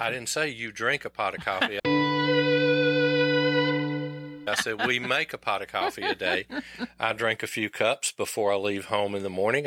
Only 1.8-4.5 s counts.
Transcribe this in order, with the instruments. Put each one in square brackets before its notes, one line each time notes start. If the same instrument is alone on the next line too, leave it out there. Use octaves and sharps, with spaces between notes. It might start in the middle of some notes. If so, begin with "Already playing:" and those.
[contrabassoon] D3 [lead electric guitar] B4